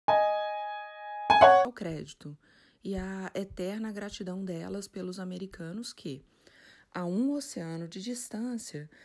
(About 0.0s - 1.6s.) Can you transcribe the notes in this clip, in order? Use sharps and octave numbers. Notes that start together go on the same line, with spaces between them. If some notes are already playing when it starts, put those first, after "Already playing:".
D#5 G#5
G#5
C#5 F#5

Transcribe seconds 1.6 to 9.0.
ao crédito e a eterna gratidão delas pelos americanos que, a um oceano de distância,